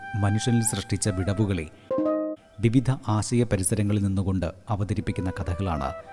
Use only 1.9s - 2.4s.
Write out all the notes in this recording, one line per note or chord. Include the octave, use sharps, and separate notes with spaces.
C5
D#4
D#5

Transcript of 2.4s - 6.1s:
വിവിധ ആശയ പരിസരങ്ങളിൽ നിന്നുകൊണ്ട് അവതരിപ്പിക്കുന്ന കഥകളാണ്